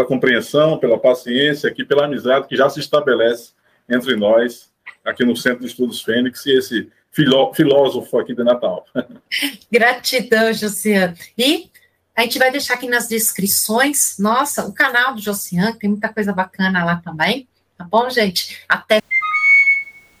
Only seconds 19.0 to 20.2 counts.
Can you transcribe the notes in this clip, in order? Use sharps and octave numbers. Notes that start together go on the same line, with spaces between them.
C7
D#6
C#7